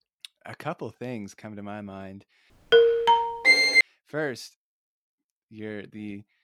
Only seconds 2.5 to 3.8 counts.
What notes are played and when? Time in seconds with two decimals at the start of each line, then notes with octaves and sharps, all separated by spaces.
2.72 A#4
3.07 A#5
3.46 C7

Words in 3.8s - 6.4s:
First, you're the